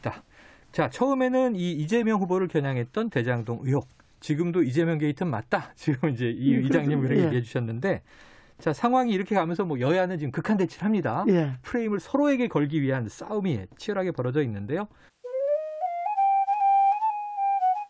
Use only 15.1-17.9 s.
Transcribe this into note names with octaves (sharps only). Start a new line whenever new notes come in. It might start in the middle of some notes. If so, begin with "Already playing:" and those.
B4
C5
C#5
D5
D#5
F#5
F5
G#5
G5
G5
G#5
G5
G#5
A5
G#5
G5
F#5
G#5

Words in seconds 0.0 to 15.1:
있다. 자, 처음에는 이 이재명 후보를 겨냥했던 대장동 의혹. 지금도 이재명 게이트는 맞다. 지금 이제 이 음, 그렇죠. 그렇게 예. 얘기해 주셨는데 자, 상황이 이렇게 가면서 뭐 여야는 지금 극한 대치를 합니다. 예. 프레임을 서로에게 걸기 위한 싸움이 치열하게 벌어져 있는데요.